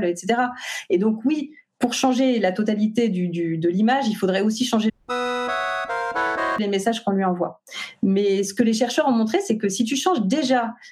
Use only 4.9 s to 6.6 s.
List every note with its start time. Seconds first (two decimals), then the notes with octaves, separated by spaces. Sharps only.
5.09 B3 B4 D#6 E6
5.48 C#5 E5 F#5 D#6
5.89 A#4 C5 F5
6.15 E4 A4 B4 C#5 F#5
6.37 E4 F#4 C5 C#5 D#5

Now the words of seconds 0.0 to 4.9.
etc. Et donc oui, pour changer la totalité du, du, de l'image, il faudrait aussi changer